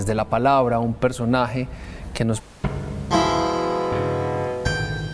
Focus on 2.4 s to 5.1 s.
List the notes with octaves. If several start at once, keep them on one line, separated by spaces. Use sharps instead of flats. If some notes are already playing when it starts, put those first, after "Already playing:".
G1 C#2 F#2
B2 F3 G#3 E4
G2 C#3
G#1 A#2 D3 G5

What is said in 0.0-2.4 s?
de la palabra, un personaje que nos